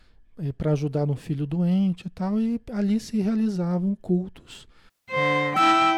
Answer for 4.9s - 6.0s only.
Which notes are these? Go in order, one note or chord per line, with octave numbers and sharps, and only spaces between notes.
D3 C5
E4 G5 E6